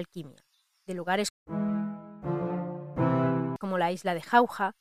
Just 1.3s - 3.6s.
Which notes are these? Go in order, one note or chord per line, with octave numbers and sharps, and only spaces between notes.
E3 G#3
D3 F3
C3 E3